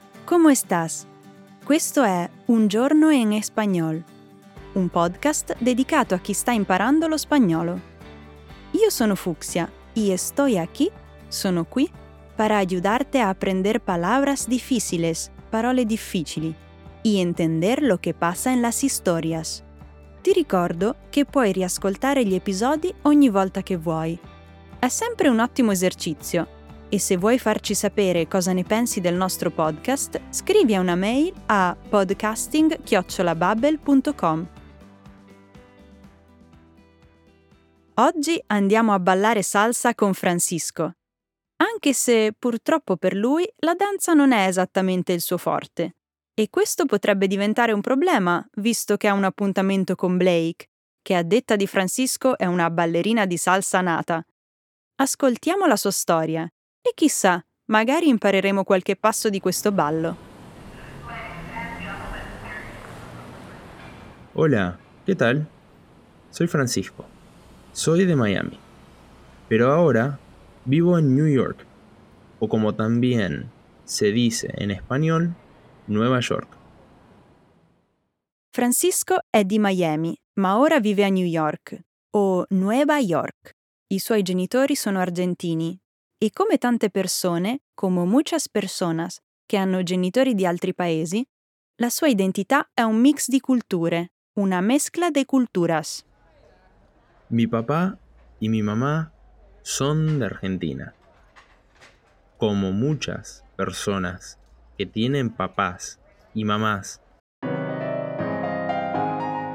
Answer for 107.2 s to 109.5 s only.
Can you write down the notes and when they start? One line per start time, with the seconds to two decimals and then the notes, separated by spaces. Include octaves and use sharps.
107.43 C3 D#3 F#3 B4 C#5
107.69 D#5
107.80 D5 E5
108.18 G2 E3 G#3 C4 C#5 D#5
108.43 D#5 F5
108.69 F5 G5
108.94 G#2 D#3 G#3 C4 F#5 G#5
109.20 G#5 A#5
109.34 A#5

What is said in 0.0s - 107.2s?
¿cómo estás? Questo è Un giorno en español, un podcast dedicato a chi sta imparando lo spagnolo. Io sono Fuxia y estoy aquí, sono qui, para ayudarte a aprender palabras difíciles, parole difficili, y entender lo que pasa en las historias. Ti ricordo che puoi riascoltare gli episodi ogni volta che vuoi. È sempre un ottimo esercizio e se vuoi farci sapere cosa ne pensi del nostro podcast, scrivi una mail a podcasting-babbel.com. Oggi andiamo a ballare salsa con Francisco, anche se purtroppo per lui la danza non è esattamente il suo forte. E questo potrebbe diventare un problema, visto che ha un appuntamento con Blake, che a detta di Francisco è una ballerina di salsa nata. Ascoltiamo la sua storia e chissà, magari impareremo qualche passo di questo ballo. Hola, ¿qué tal? Soy Francisco. Soy de Miami. Pero ahora vivo en New York, o como también se dice en español, Nueva York. Francisco è di Miami, ma ora vive a New York, o Nueva York. I suoi genitori sono argentini e come tante persone, come muchas personas che hanno genitori di altri paesi, la sua identità è un mix di culture, una mezcla de culturas. Mi papá y mi mamá son de Argentina. Como muchas personas que tienen papás y mamás